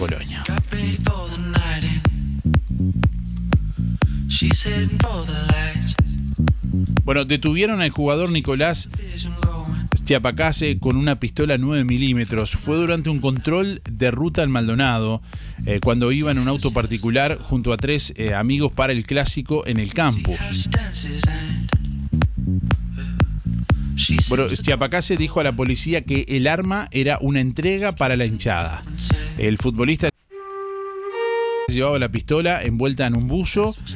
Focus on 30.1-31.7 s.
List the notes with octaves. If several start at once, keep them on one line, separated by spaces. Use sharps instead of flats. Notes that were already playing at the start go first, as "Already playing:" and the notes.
G4
A#4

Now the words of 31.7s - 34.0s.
llevaba la pistola envuelta en un buzo.